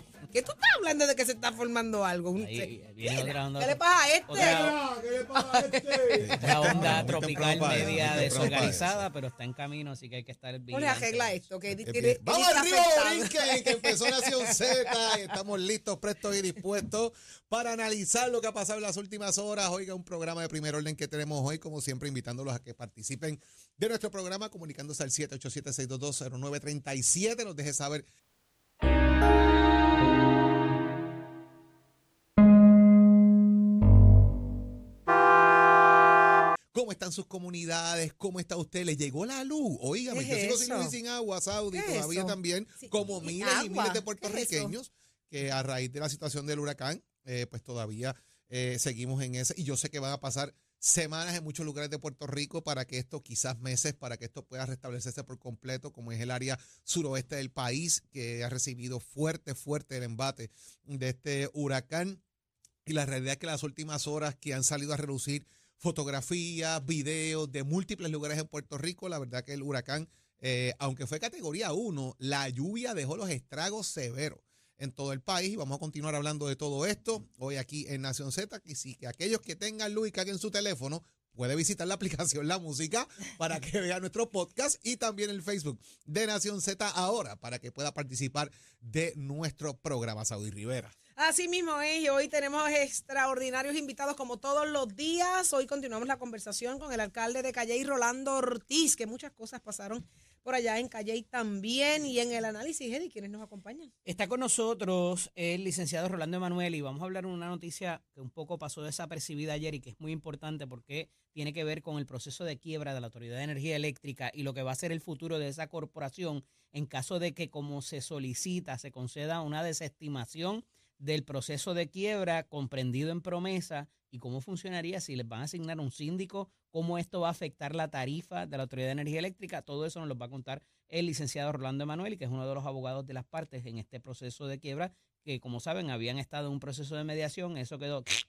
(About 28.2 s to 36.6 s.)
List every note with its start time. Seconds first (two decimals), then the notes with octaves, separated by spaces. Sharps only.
28.83 C2 E3 D#4 D5
29.21 G#4 F5 G#5
30.00 C3
32.38 G#3
33.82 G1
35.08 E3 F4 G4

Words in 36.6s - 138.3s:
cómo están sus comunidades, cómo está usted. ¿Le llegó la luz? Oígame, ¿Qué yo sigo sin luz y sin agua, Saudi, ¿Qué es todavía eso? también, Sí, como miles y miles de ¿Qué es puertorriqueños que a raíz de la situación del huracán, eh, pues todavía eh, seguimos en ese. Y yo sé que van a pasar semanas en muchos lugares de Puerto Rico para que esto, quizás meses, para que esto pueda restablecerse por completo, como es el área suroeste del país, que ha recibido fuerte, fuerte el embate de este huracán. Y la realidad es que las últimas horas que han salido a reducir fotografías, videos de múltiples lugares en Puerto Rico, la verdad que el huracán, eh, aunque fue categoría 1, la lluvia dejó los estragos severos en todo el país y vamos a continuar hablando de todo esto hoy aquí en Nación Z. Y si que aquellos que tengan luz y caguen su teléfono, puede visitar la aplicación La Música para que vea nuestro podcast y también el Facebook de Nación Z ahora para que pueda participar de nuestro programa Saudi Rivera. Así mismo es, y hoy tenemos extraordinarios invitados como todos los días. Hoy continuamos la conversación con el alcalde de Calley, Rolando Ortiz, que muchas cosas pasaron por allá en Calley también. Y en el análisis, Eddie, ¿quiénes nos acompañan? Está con nosotros el licenciado Rolando Emanuel y vamos a hablar de una noticia que un poco pasó desapercibida ayer y que es muy importante porque tiene que ver con el proceso de quiebra de la Autoridad de Energía Eléctrica y lo que va a ser el futuro de esa corporación en caso de que como se solicita se conceda una desestimación del proceso de quiebra comprendido en promesa y cómo funcionaría si les van a asignar un síndico, cómo esto va a afectar la tarifa de la Autoridad de Energía Eléctrica. Todo eso nos lo va a contar el licenciado Rolando Emanuel, que es uno de los abogados de las partes en este proceso de quiebra, que como saben habían estado en un proceso de mediación, eso quedó